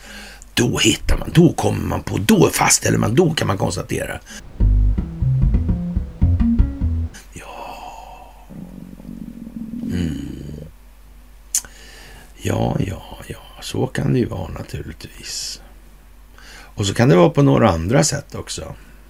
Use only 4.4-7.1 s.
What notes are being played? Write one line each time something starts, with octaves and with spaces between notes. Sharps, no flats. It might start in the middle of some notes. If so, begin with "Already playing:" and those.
G1
E3
C3
A1
E2
F3
E3
F2
A#3
C#4
E2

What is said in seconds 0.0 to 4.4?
Då hittar man, då kommer man på, då fastställer man, då kan man konstatera.